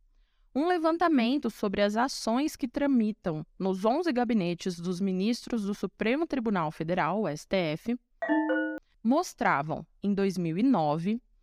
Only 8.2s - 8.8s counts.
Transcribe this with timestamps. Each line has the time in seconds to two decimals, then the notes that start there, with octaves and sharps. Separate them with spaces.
8.22 E5
8.28 D#4 D#5
8.49 C5